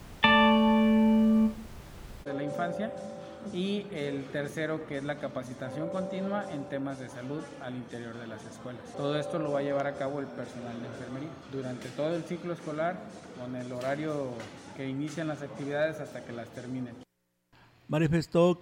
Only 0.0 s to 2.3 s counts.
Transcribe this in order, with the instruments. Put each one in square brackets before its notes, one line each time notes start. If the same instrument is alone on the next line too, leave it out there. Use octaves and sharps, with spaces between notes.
[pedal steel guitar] A3 D5 A5